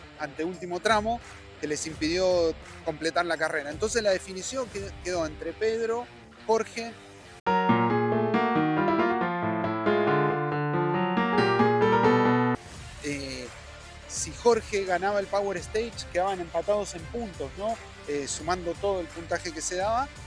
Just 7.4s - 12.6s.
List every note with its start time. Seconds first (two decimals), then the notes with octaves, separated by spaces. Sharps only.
7.46 F#3 A#4
7.69 A#2
7.90 A#2 G#4
8.12 A3
8.34 A#3 F#4
8.55 D#3
8.77 G3 F4
8.88 E4
8.98 A#3 F4
9.10 F#4
9.21 F3 F4
9.42 A2
9.64 A2 E4
9.86 G#3 F4
10.07 D3 F4
10.30 D3
10.52 D3
10.73 F3
10.94 F#3
11.17 A#3
11.33 G#4
11.38 A#2 G4
11.59 A#2 G#4
11.81 G3 A4
11.92 A#4
12.03 B2 A4
12.25 B2